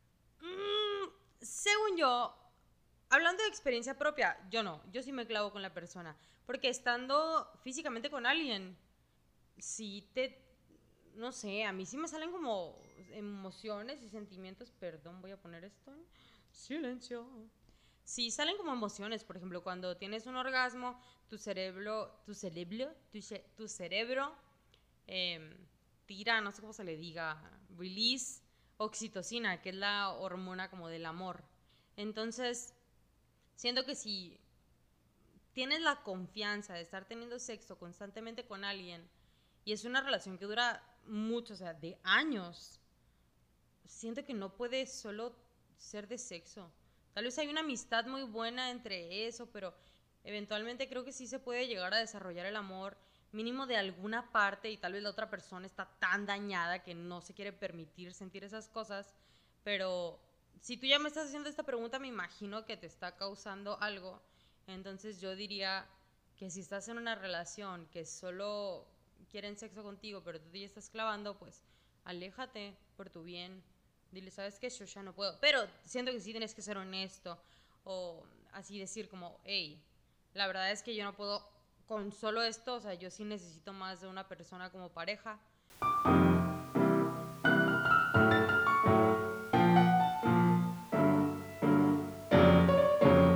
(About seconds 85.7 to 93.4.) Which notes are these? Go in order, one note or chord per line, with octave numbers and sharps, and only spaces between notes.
D6
F2 C3 D#3 G3 A#3 D#6
C3 E3 G3 A#3
C3 E3 G3 A#3 F#6
F6
F6
E6
A2 F#3 A3 F6
A6
F6
C#6
A2 F#3 A3
A#2 F3 A#3 G5
F#5
A5
A#2 F3 A#3
G2 D3 F#3 A#3 E5
G2 D3 F#3 A#3
F2 C#3 F#3 A#3 D5
C#5
D5
F2 C#3 F#3 A#3 C#5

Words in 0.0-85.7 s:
Mm, según yo, hablando de experiencia propia, yo no, yo sí me clavo con la persona. Porque estando físicamente con alguien, si te, no sé, a mí sí me salen como emociones y sentimientos. Perdón, voy a poner esto. Silencio sí salen como emociones, por ejemplo, cuando tienes un orgasmo, tu cerebro, tu cerebro, tu, cerebro em, tira, no sé cómo se le diga, release oxitocina, que es la hormona como del amor. Entonces, siento que si tienes la confianza de estar teniendo sexo constantemente con alguien y es una relación que dura mucho, o sea, de años, siento que no puede solo ser de sexo. Tal vez hay una amistad muy buena entre eso, pero eventualmente creo que sí se puede llegar a desarrollar el amor mínimo de alguna parte y tal vez la otra persona está tan dañada que no se quiere permitir sentir esas cosas, pero si tú ya me estás haciendo esta pregunta, me imagino que te está causando algo. Entonces yo diría que si estás en una relación que solo quieren sexo contigo, pero tú ya estás clavando, pues aléjate por tu bien. Dile, ¿sabes qué? Yo ya no puedo. Pero siento que sí tienes que ser honesto o así decir como, hey, la verdad es que yo no puedo con solo esto, o sea, yo sí necesito más de una persona como pareja.